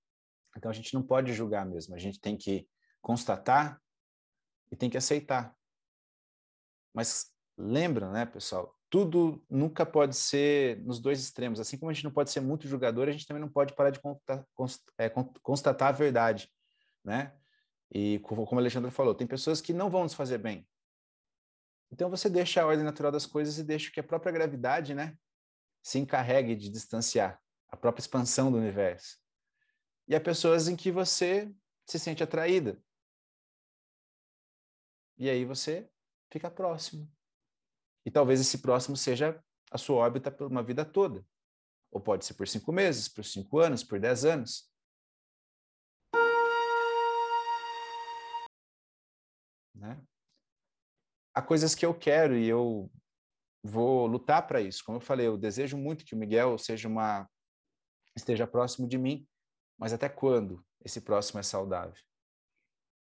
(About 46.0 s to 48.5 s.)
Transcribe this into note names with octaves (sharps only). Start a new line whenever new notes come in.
A#4 A#5
A#5
A#5